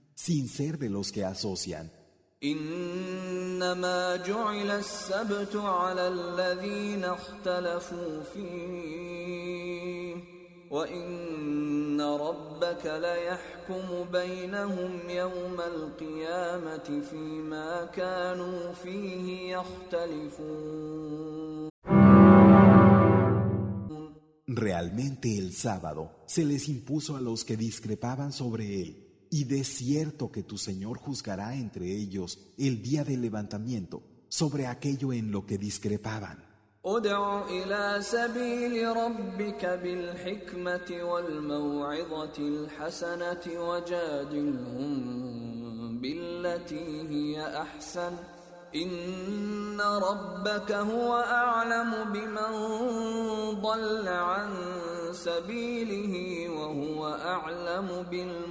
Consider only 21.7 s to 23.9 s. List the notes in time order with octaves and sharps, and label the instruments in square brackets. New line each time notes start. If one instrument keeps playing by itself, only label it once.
[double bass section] F#2 A2 C3 E3 F#3 G3